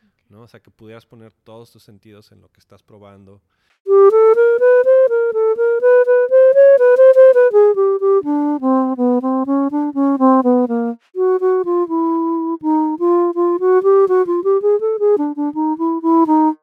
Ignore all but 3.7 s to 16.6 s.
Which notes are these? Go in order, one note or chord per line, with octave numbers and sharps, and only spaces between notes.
G4
A4
A#4
B4
C5
A#4
A4
A#4
B4
B4
C5
C#5
B4
C5
C5
B4
G#4
G4
G4
D4
C4
B3
C4
C#4
D4
C#4
C4
B3
A#3
F#4
F#4
F4
E4
D#4
F4
F4
F#4
G4
F#4
F4
G4
G#4
A4
G#4
D4
D4
D#4
E4
E4
D#4